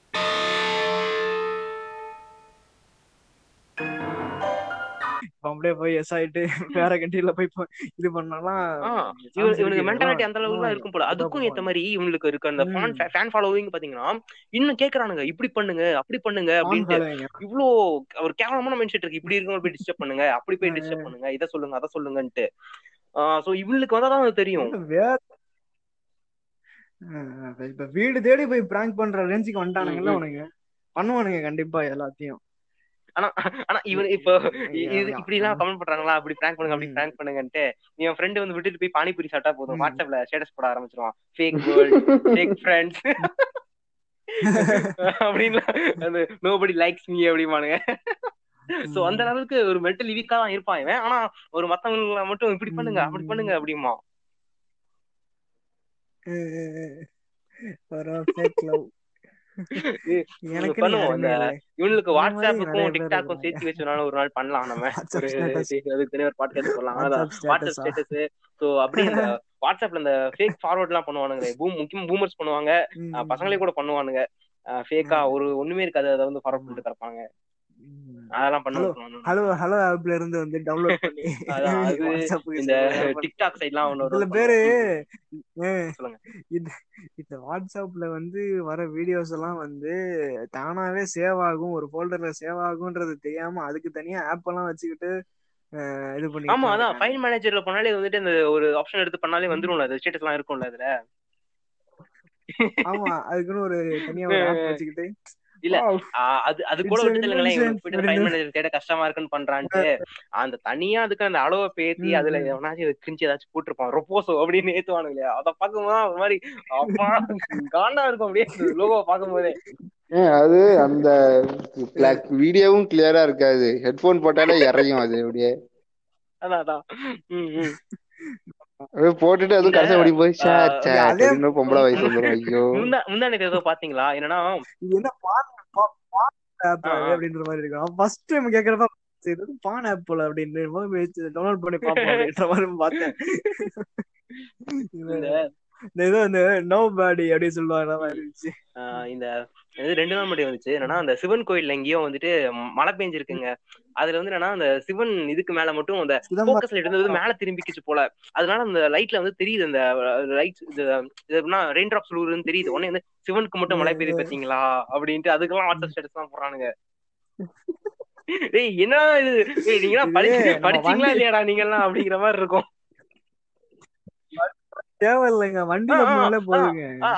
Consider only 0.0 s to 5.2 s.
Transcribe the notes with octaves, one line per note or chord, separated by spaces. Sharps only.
A4 D#5
D#3 A#4 F5 G#6 D#7
G#1 E3 A4
F#1 G#2
C5 D5 F5 G5 B5
F6
B5 D6 D#6 F#6 A6 A#6